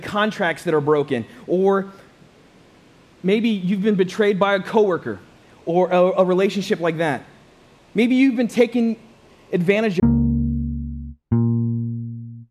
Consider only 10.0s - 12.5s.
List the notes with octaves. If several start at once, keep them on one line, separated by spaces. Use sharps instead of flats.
C#2 A#3
A#2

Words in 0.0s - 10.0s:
contracts that are broken. Or maybe you've been betrayed by a coworker or a, a relationship like that. Maybe you've been taken advantage